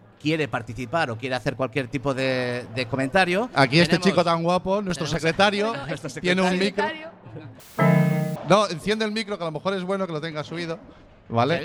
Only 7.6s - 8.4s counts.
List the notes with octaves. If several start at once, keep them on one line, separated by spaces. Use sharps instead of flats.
D3 D#3 F3 G#3 C4 D#4